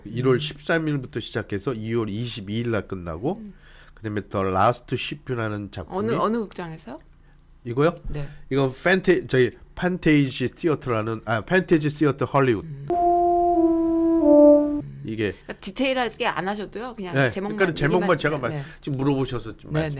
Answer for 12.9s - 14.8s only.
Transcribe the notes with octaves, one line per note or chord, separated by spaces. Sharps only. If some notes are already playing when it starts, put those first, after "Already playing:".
Already playing: F4
E4
D4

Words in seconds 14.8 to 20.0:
이게 그러니까 디테일하게 안 하셔도요. 그냥 네, 제목만 그러니까 제목만 제가. 말, 네. 지금 물어보셔서 좀 네, 말씀.